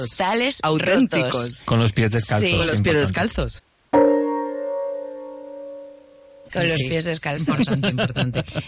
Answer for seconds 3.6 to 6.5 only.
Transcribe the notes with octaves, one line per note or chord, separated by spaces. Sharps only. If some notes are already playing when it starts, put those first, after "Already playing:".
D4 A#4 C5 C#5 A#5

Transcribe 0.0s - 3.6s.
Cristales auténticos. Con los pies descalzos. Con los pies descalzos.